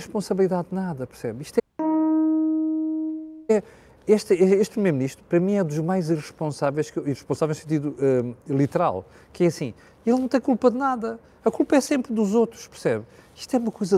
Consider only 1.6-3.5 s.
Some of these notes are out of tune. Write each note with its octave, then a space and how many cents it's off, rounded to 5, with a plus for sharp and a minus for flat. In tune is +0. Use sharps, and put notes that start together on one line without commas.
D#4 +20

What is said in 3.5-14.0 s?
é, este, este Primeiro-Ministro, para mim, é dos mais irresponsáveis, irresponsáveis no sentido uh, literal, que é assim, ele não tem culpa de nada, a culpa é sempre dos outros, percebe? Isto é uma coisa